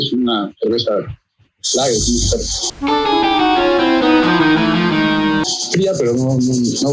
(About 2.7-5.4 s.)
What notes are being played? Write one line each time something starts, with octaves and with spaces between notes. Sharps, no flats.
C#4
D4 A4
G#4
E4
G4
D#4
F#4
C#4 F4
C4 E4
B3 D#4
F3 D#4
E4
D#3 D#4
E3 A3
F3
D#3 G#3
G3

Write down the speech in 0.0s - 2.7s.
es una cerveza lager, tiene que estar